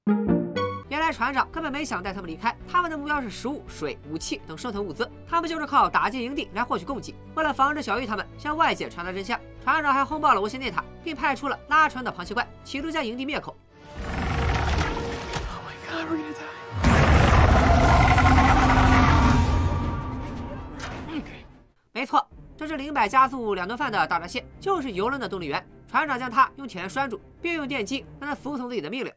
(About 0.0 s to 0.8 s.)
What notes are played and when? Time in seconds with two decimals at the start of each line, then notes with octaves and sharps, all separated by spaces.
0.07 G#3 G#4 A#4
0.27 C2 A#2 F3 A#3 D4
0.55 G2 B4 C#6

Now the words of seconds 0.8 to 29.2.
原来船长根本没想带他们离开，他们的目标是食物、水、武器等生存物资，他们就是靠打进营地来获取供给。为了防止小玉他们向外界传达真相，船长还轰爆了无线电塔，并派出了拉船的螃蟹怪，企图将营地灭口。没错，这只零百加速两顿饭的大闸蟹就是游轮的动力源。船长将它用铁链拴住，并用电击让它服从自己的命令。